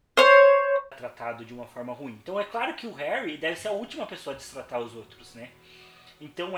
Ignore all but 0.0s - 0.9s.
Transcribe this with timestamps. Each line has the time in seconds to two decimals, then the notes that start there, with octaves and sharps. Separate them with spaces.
0.17 C5 C#5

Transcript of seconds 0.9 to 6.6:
tratado de uma forma ruim. Então é claro que o Harry deve ser a última pessoa a destratar os outros, né? Então